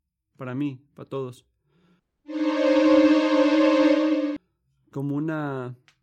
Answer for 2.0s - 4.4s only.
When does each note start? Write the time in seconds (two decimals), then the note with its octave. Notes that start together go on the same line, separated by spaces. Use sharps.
2.24 D4 D#4 C5 C#5